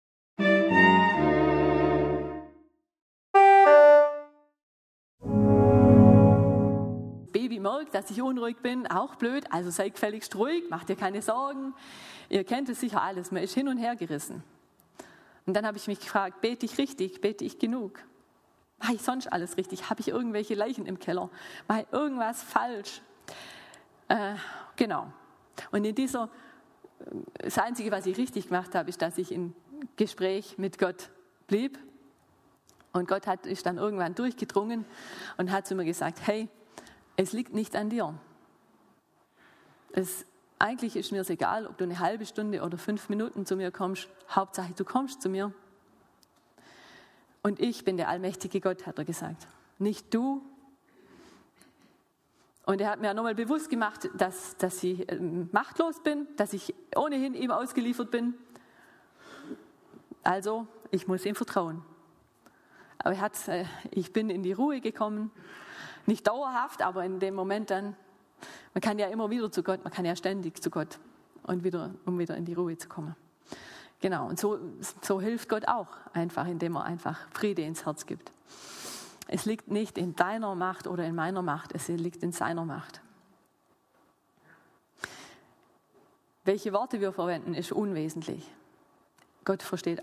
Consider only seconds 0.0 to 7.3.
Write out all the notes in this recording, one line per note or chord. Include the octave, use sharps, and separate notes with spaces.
G3 E4 D5
F#2 G#3 A#5
D2 D#4 F4
G4
D4
G1 A2 E3 G#3 B3 C#4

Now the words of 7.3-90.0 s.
Baby merkt, dass ich unruhig bin, auch blöd, also sei gefälligst ruhig, mach dir keine Sorgen. Ihr kennt es sicher alles, man ist hin und her gerissen. Und dann habe ich mich gefragt, bete ich richtig, bete ich genug? Mache ich sonst alles richtig? Habe ich irgendwelche Leichen im Keller? Mache ich irgendwas falsch? Äh, genau. Und in dieser, das Einzige, was ich richtig gemacht habe, ist, dass ich in Gespräch mit Gott blieb. Und Gott hat, ist dann irgendwann durchgedrungen und hat zu mir gesagt, hey, es liegt nicht an dir. Es, eigentlich ist mir es egal, ob du eine halbe Stunde oder fünf Minuten zu mir kommst. Hauptsache, du kommst zu mir. Und ich bin der allmächtige Gott, hat er gesagt. Nicht du. Und er hat mir nochmal bewusst gemacht, dass, dass ich ähm, machtlos bin, dass ich ohnehin ihm ausgeliefert bin also, ich muss ihm vertrauen. Aber hat, äh, ich bin in die Ruhe gekommen. Nicht dauerhaft, aber in dem Moment dann. Man kann ja immer wieder zu Gott, man kann ja ständig zu Gott und wieder, um wieder in die Ruhe zu kommen. Genau, und so, so hilft Gott auch einfach, indem er einfach Friede ins Herz gibt. Es liegt nicht in deiner Macht oder in meiner Macht, es liegt in seiner Macht. Welche Worte wir verwenden, ist unwesentlich. Gott versteht